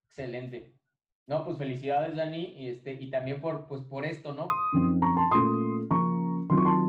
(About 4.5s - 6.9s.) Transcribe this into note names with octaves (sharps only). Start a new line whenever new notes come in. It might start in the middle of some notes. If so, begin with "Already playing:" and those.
Already playing: C6 D#6
F#2 F3 C4 D#4
A#5 C#6
A5 C6
A#2 A3 C#4 F4 C6 D#6
C#3 F3 A#3 C#4 A#5 C#6
D#3 F#3 C4 F4 C6
C#6
A5 C6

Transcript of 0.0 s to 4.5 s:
Excelente. No, pues felicidades, Dani, y, este, y también por, pues, por esto, ¿no?